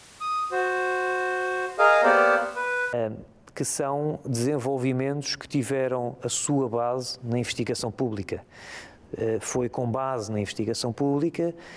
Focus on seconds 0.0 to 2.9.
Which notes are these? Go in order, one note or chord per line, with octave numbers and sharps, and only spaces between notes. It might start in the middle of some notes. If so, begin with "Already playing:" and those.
D#6
F#4 C5
G#4 A#4 D#5 F5
A#3 B3 G4 C5 D5
B4